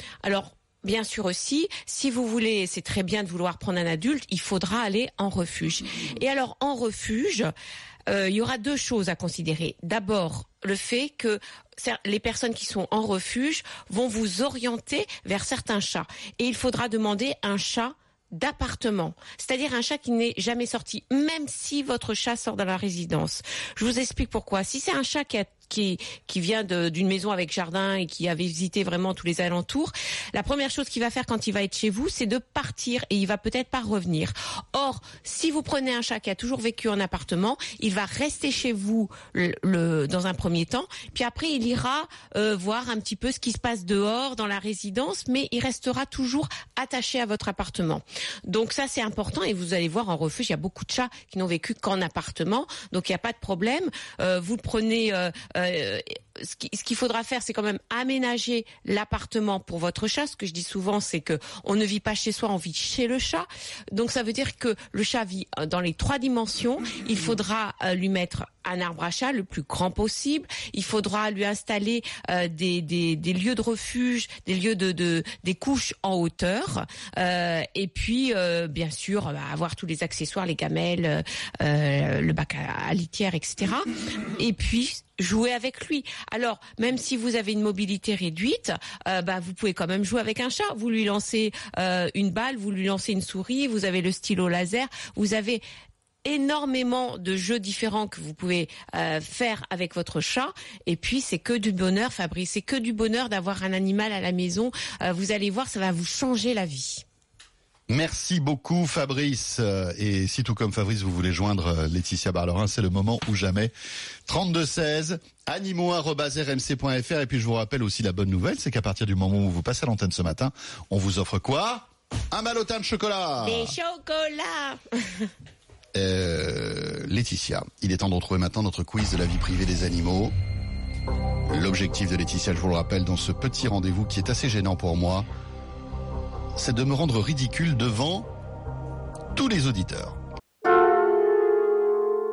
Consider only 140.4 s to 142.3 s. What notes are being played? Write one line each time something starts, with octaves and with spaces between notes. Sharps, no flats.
A3 F4 F#4 G#4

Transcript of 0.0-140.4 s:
Alors. Bien sûr aussi, si vous voulez, c'est très bien de vouloir prendre un adulte, il faudra aller en refuge. Et alors en refuge, euh, il y aura deux choses à considérer. D'abord, le fait que les personnes qui sont en refuge vont vous orienter vers certains chats. Et il faudra demander un chat d'appartement, c'est-à-dire un chat qui n'est jamais sorti, même si votre chat sort dans la résidence. Je vous explique pourquoi. Si c'est un chat qui a qui, vient d'une maison avec jardin et qui avait visité vraiment tous les alentours, la première chose qu'il va faire quand il va être chez vous, c'est de partir et il va peut-être pas revenir. Or, si vous prenez un chat qui a toujours vécu en appartement, il va rester chez vous dans un premier temps, puis après il ira euh, voir un petit peu ce qui se passe dehors dans la résidence, mais il restera toujours attaché à votre appartement. Donc ça c'est important et vous allez voir en refuge, il y a beaucoup de chats qui n'ont vécu qu'en appartement, donc il n'y a pas de problème. Euh, vous prenez. euh, euh, ce qui- ce qu'il faudra faire, c'est quand même aménager l'appartement pour votre chat. Ce que je dis souvent, c'est que on ne vit pas chez soi, on vit chez le chat. Donc ça veut dire que le chat vit euh, dans les trois dimensions. Il faudra euh, lui mettre un arbre à chat le plus grand possible. Il faudra lui installer euh, des, des, des lieux de refuge, des lieux de, de des couches en hauteur, Euh, et puis euh, bien sûr euh, avoir tous les accessoires, les gamelles, le bac à litière, etc. Et puis jouer avec lui. Alors, même si vous avez une mobilité réduite, euh, bah, vous pouvez quand même jouer avec un chat. Vous lui lancez euh, une balle, vous lui lancez une souris, vous avez le stylo laser, vous avez énormément de jeux différents que vous pouvez euh, faire avec votre chat. Et puis c'est que du bonheur Fabrice. C'est que du bonheur d'avoir un animal à la maison. Vous allez voir ça va vous changer la vie Merci beaucoup Fabrice. Euh, Et si tout comme Fabrice, vous voulez joindre euh, Laetitia Barlerin, c'est le moment ou jamais. 3216 animaux@rmc.fr et puis je vous rappelle aussi la bonne nouvelle, c'est qu'à partir du moment où vous passez à l'antenne ce matin, on vous offre quoi? Un balotin de chocolat. des chocolats Euh, Laetitia, il est temps de retrouver maintenant notre quiz de la vie privée des animaux. L'objectif de Laetitia, je vous le rappelle, dans ce petit rendez-vous qui est assez gênant pour moi, c'est de me rendre ridicule devant tous les auditeurs.